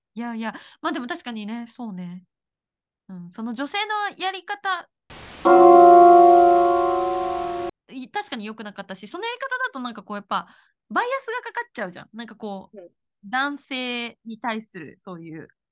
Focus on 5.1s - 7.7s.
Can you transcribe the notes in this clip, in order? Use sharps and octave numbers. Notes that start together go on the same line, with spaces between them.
F#3 F4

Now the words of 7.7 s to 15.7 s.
い確かに良くなかったし、そのやり方だとなんかこうやっぱ、バイアスがかかっちゃうじゃん。なんかこう、うん男性に対するそういう、